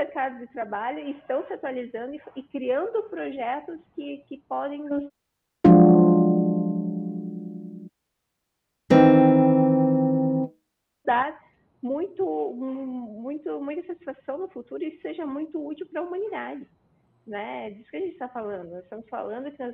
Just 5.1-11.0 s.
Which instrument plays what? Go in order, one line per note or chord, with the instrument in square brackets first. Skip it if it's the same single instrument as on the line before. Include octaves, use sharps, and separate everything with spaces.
[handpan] F3 F#3 G#3 D4 F4 F#4
[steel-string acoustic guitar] D#3 E3 C4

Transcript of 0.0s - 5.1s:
mercado de trabalho estão se atualizando e, e criando projetos que, que podem nos